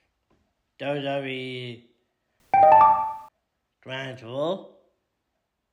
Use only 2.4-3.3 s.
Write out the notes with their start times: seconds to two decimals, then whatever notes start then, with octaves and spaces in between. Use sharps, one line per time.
2.54 G5
2.63 D#5
2.72 A5
2.81 D6